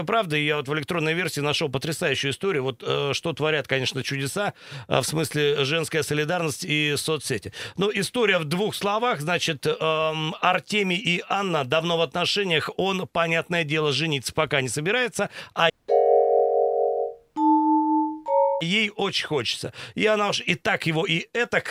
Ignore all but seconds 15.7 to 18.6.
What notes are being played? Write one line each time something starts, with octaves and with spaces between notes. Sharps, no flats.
G#4 A#4 C#5 D#5 F5 F#5
D#4 A5
C#5 A5 A#5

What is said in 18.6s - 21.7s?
ей очень хочется. И она уж и так его, и этак